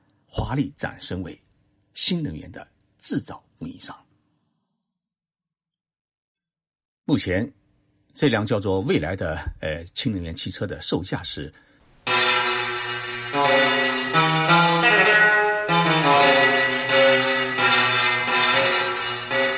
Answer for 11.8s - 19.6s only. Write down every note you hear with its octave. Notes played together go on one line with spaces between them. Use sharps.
A#2
C#3
B2
D#3
E3
A#3
G#3
F#3
G#3
E3
D#3
C#3
A#2
B2
B2
A#2
A#2
B2
A#2
B2